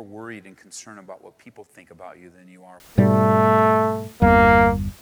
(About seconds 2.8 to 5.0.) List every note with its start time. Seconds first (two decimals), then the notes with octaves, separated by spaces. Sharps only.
2.98 G#2 B2 G3 A3
4.22 G1 E2 G3 A#3